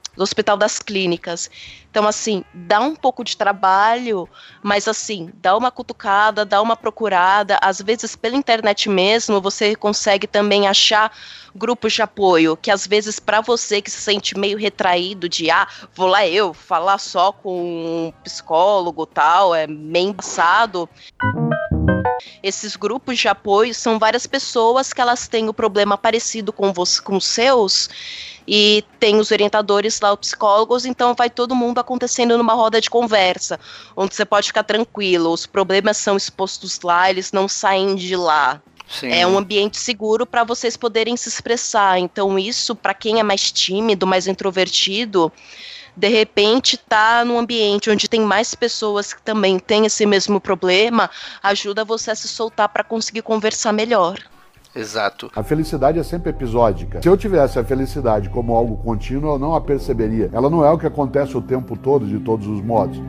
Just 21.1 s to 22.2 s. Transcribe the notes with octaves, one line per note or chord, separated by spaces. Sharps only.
G#2 C4 B5 F#6
D3 D#3 A#3
D#5 E5 G6
D#2 A2 D#3 E3
F#2 A#2 F#3 D#4 C5 G6
B4 F#5 A5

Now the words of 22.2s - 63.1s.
Esses grupos de apoio são várias pessoas que elas têm o problema parecido com, você, com os seus e tem os orientadores lá, os psicólogos, então vai todo mundo acontecendo numa roda de conversa, onde você pode ficar tranquilo, os problemas são expostos lá, eles não saem de lá. Sim. É um ambiente seguro para vocês poderem se expressar. Então, isso, para quem é mais tímido, mais introvertido, de repente tá num ambiente onde tem mais pessoas que também têm esse mesmo problema, ajuda você a se soltar para conseguir conversar melhor. Exato. A felicidade é sempre episódica. Se eu tivesse a felicidade como algo contínuo, eu não a perceberia. Ela não é o que acontece o tempo todo, de todos os modos.